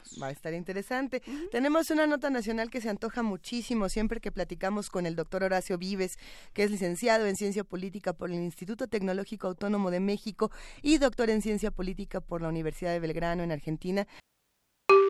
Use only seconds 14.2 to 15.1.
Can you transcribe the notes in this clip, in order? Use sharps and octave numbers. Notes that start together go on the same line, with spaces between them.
G4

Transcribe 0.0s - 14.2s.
Va a estar interesante. Tenemos una nota nacional que se antoja muchísimo siempre que platicamos con el doctor Horacio Vives, que es licenciado en Ciencia Política por el Instituto Tecnológico Autónomo de México y doctor en Ciencia Política por la Universidad de Belgrano en Argentina.